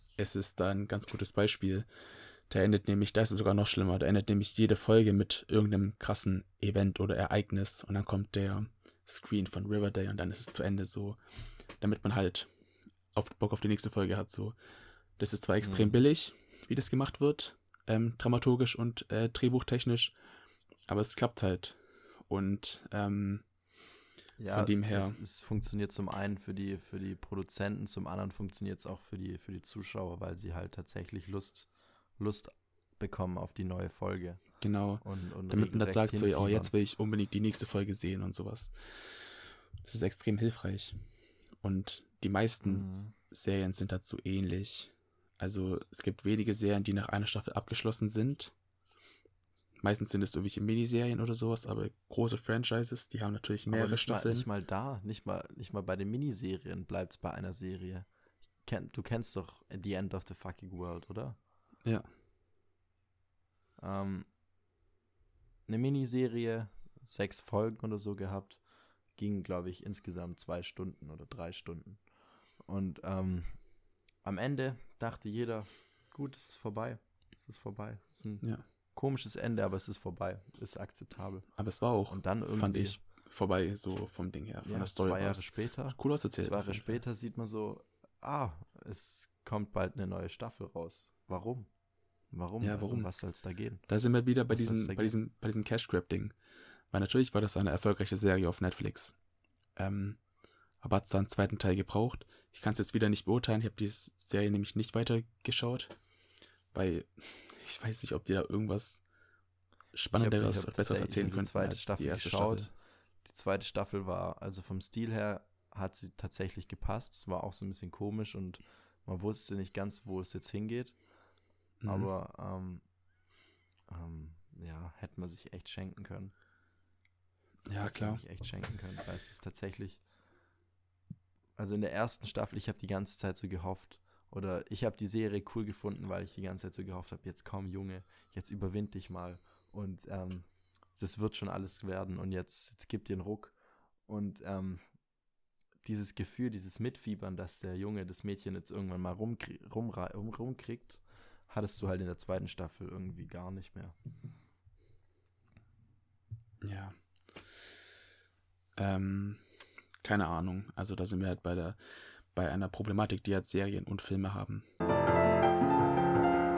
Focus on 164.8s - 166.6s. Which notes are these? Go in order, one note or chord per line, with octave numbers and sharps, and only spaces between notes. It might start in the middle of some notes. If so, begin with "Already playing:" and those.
Already playing: F2 E3 A3 A5
F1 D5
F2
E5
A3
F3 G5
C#3
A5
C#2
F3 G5
C#2
F5
F3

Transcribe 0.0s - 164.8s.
es ist da ein ganz gutes Beispiel. Da endet nämlich, da ist es sogar noch schlimmer, da endet nämlich jede Folge mit irgendeinem krassen Event oder Ereignis und dann kommt der Screen von Riverdale und dann ist es zu Ende so, damit man halt auf Bock auf die nächste Folge hat so. Das ist zwar extrem Mhm. billig, wie das gemacht wird, ähm, dramaturgisch und äh, drehbuchtechnisch, aber es klappt halt. Und ähm, Ja, Von dem her. Es, es funktioniert zum einen für die, für die Produzenten, zum anderen funktioniert es auch für die, für die Zuschauer, weil sie halt tatsächlich Lust, Lust bekommen auf die neue Folge. genau, Und, und damit man dann regelrecht sagt so, oh, jetzt will ich unbedingt die nächste Folge sehen und sowas. Das ist extrem hilfreich. Und die meisten Mhm. Serien sind dazu ähnlich. Also es gibt wenige Serien, die nach einer Staffel abgeschlossen sind. Meistens sind es irgendwelche Miniserien oder sowas, aber große Franchises, die haben natürlich Aber mehrere nicht mal, Staffeln. nicht mal da, nicht mal, nicht mal bei den Miniserien bleibt es bei einer Serie. Kenn, du kennst doch The End of the Fucking World, oder? Ja. Ähm, eine Miniserie, sechs Folgen oder so gehabt, ging, glaube ich, insgesamt zwei Stunden oder drei Stunden. Und ähm, am Ende dachte jeder, gut, es ist vorbei. Es ist vorbei. Es ist ein Ja. Komisches Ende, aber es ist vorbei. Ist akzeptabel. Aber es war auch, Und dann irgendwie, fand ich, vorbei, so vom Ding her, von ja, der Story zwei Jahre später, Cool auserzählt. zwei Jahre später sieht man so, ah, es kommt bald eine neue Staffel raus. Warum? Warum? Ja, warum? Um was soll es da gehen? Da sind wir wieder bei Was diesem, bei diesem, bei diesem Cash Grab Ding. Weil natürlich war das eine erfolgreiche Serie auf Netflix. Ähm, aber hat es da einen zweiten Teil gebraucht. Ich kann es jetzt wieder nicht beurteilen. Ich habe die Serie nämlich nicht weitergeschaut. Weil ich weiß nicht, ob die da irgendwas Spannenderes Besseres erzählen die könnten zweite als Staffel die erste geschaut. Staffel. Die zweite Staffel war, also vom Stil her, hat sie tatsächlich gepasst. Es war auch so ein bisschen komisch und man wusste nicht ganz, wo es jetzt hingeht. Mhm. Aber ähm, ähm, ja, hätte man sich echt schenken können. ja, Hätte klar. man sich echt schenken können, weil es ist tatsächlich. Also in der ersten Staffel, ich habe die ganze Zeit so gehofft. Oder ich habe die Serie cool gefunden, weil ich die ganze Zeit so gehofft habe, jetzt komm Junge, jetzt überwind dich mal. Und ähm, das wird schon alles werden. Und jetzt, jetzt gibt dir einen Ruck. Und ähm, dieses Gefühl, dieses Mitfiebern, dass der Junge das Mädchen jetzt irgendwann mal rumkrie rumra- rum, rumkriegt, hattest du halt in der zweiten Staffel irgendwie gar nicht mehr. Ja. Ähm, keine Ahnung. Also da sind wir halt bei der, bei einer Problematik, die halt Serien und Filme haben.